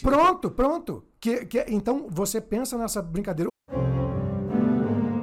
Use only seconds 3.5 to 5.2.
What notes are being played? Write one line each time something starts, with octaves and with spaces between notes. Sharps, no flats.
C2 F2 C4 C#4
G2 G3
B2 D3 G3 A3 B3
G#2 G#3 A#3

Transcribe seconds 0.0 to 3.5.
Pronto, pronto. Que, que, então você pensa nessa brincadeira.